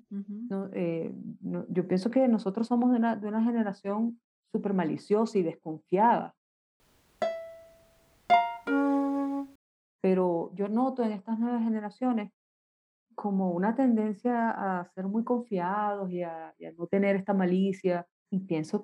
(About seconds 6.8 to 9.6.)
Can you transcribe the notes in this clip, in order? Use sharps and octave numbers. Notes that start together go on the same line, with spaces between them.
E5
F5 A#5
C#4 A#4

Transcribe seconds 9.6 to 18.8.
pero yo noto en estas nuevas generaciones como una tendencia a ser muy confiados y a, no tener esta malicia, y pienso